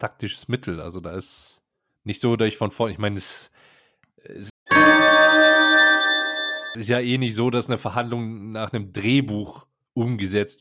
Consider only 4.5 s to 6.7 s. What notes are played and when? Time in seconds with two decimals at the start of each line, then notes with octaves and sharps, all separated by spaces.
4.71 D#4 G4 C#5 A6